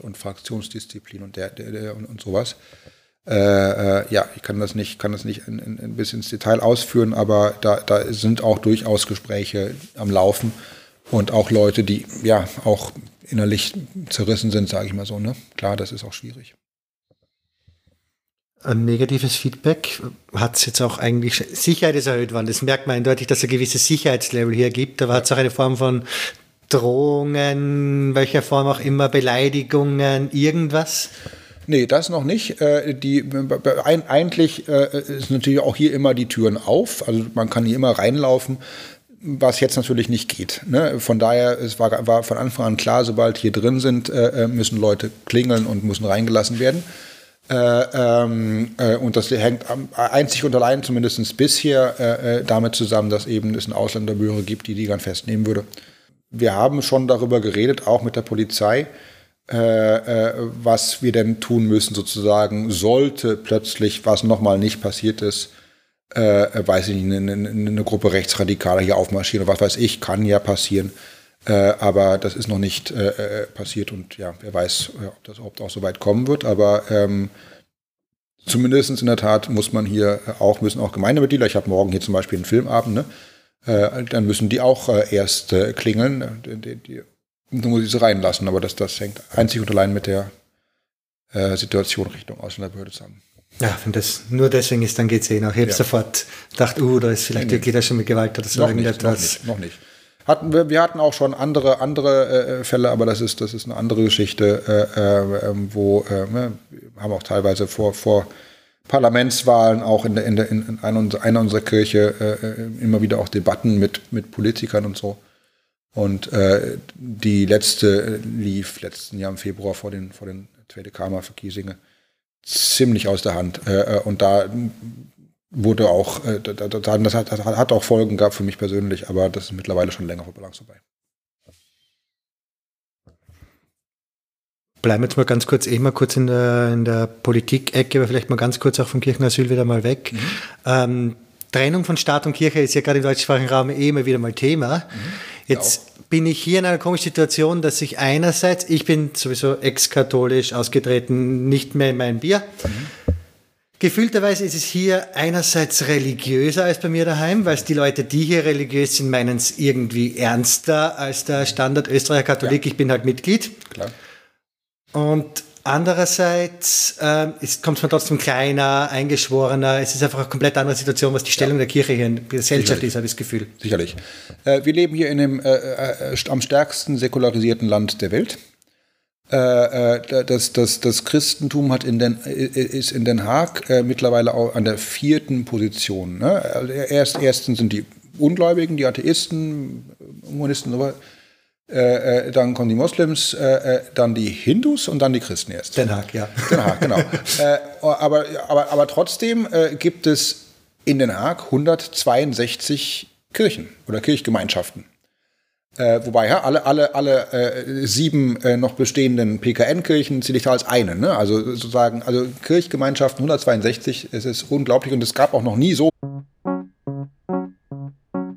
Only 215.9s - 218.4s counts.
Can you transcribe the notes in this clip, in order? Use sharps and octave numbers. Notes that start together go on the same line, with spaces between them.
C#3
F#3 C#4
C#3
F#3 C#4
C#3
F#3 C#4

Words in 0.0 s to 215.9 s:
und Fraktionsdisziplin und, der, der, der und, und sowas. Äh, äh, ja, ich kann das nicht, kann das nicht in, in, ein bisschen ins Detail ausführen, aber da, da sind auch durchaus Gespräche am Laufen und auch Leute, die ja auch innerlich zerrissen sind, sage ich mal so. Ne? Klar, das ist auch schwierig ein negatives Feedback hat es jetzt auch eigentlich, Sicherheit ist erhöht worden. Das merkt man eindeutig, dass es ein gewisses Sicherheitslevel hier gibt. Aber hat es auch eine Form von Drohungen, welcher Form auch immer, Beleidigungen, irgendwas? Nee, das noch nicht. Äh, die, eigentlich äh, ist natürlich auch hier immer die Türen auf. Also man kann hier immer reinlaufen, was jetzt natürlich nicht geht. Ne? Von daher, es war, war von Anfang an klar, sobald hier drin sind, äh, müssen Leute klingeln und müssen reingelassen werden. Äh, ähm, äh, und das hängt einzig und allein, zumindest bisher, äh, äh, damit zusammen, dass eben es eine Ausländerbüro gibt, die die dann festnehmen würde. Wir haben schon darüber geredet, auch mit der Polizei, äh, äh, was wir denn tun müssen, sozusagen, sollte plötzlich, was nochmal nicht passiert ist, weiß ich nicht, eine, eine, Gruppe Rechtsradikaler hier aufmarschieren was weiß ich, kann ja passieren. Aber das ist noch nicht passiert und ja, wer weiß, ob das überhaupt auch so weit kommen wird. Aber ähm, Zumindest in der Tat muss man hier auch, müssen auch Gemeindemitglieder, ich habe morgen hier zum Beispiel einen Filmabend, ne? Äh, dann müssen die auch äh, erst äh, klingeln. Die, die, die, dann muss ich sie reinlassen, aber das, das hängt einzig und allein mit der äh, Situation Richtung Ausländerbehörde zusammen. Ja, wenn das nur deswegen ist, dann geht es eh noch. Ich habe ja. sofort gedacht, uh, da ist vielleicht nee, wirklich nee. schon mit Gewalt oder so noch irgendetwas. Nicht, noch nicht, noch nicht. Hatten wir, wir hatten auch schon andere, andere äh, Fälle, aber das ist, das ist eine andere Geschichte, äh, äh, ähm, wo äh, wir haben auch teilweise vor, vor Parlamentswahlen auch in, der, in, der, in einer, einer unserer Kirche äh, äh, immer wieder auch Debatten mit, mit Politikern und so. Und äh, die letzte lief letzten Jahr im Februar vor den, vor den Zweite Kammer für Kiesinge ziemlich aus der Hand. Äh, und da wurde auch, äh, das hat, das hat auch Folgen gehabt für mich persönlich, aber das ist mittlerweile schon länger Balance vorbei. Bleiben wir jetzt mal ganz kurz, eh mal kurz in der, in der Politik-Ecke, aber vielleicht mal ganz kurz auch vom Kirchenasyl wieder mal weg. Mhm. Ähm, Trennung von Staat und Kirche ist ja gerade im deutschsprachigen Raum eh immer wieder mal Thema. Mhm. Jetzt ja bin ich hier in einer komischen Situation, dass ich einerseits, ich bin sowieso ex-katholisch ausgetreten, nicht mehr in mein Bier. Mhm. Gefühlterweise ist es hier einerseits religiöser als bei mir daheim, weil es die Leute, die hier religiös sind, meinen es irgendwie ernster als der Standard Österreicher Katholik. Ja. Ich bin halt Mitglied. Klar. Und andererseits äh, kommt es mir trotzdem kleiner, eingeschworener. Es ist einfach eine komplett andere Situation, was die Stellung ja. der Kirche hier in der Gesellschaft Sicherlich. ist, habe ich das Gefühl. Sicherlich. Äh, wir leben hier in dem äh, äh am stärksten säkularisierten Land der Welt. Äh, äh, das, das, das Christentum hat in den, äh, ist in Den Haag mittlerweile auch an der vierten Position. Ne? Erst, erstens sind die Ungläubigen, die Atheisten, Humanisten, äh, äh, dann kommen die Moslems, äh, dann die Hindus und dann die Christen erst. Den Haag, ja. Den Haag, genau. äh, aber, aber, aber trotzdem gibt es in Den Haag 162 Kirchen oder Kirchgemeinschaften. Äh, wobei, ja, alle, alle, alle äh, sieben äh, noch bestehenden PKN-Kirchen zähle ich da als eine. Ne? Also sozusagen, also Kirchgemeinschaften 162, es ist unglaublich und es gab auch noch nie so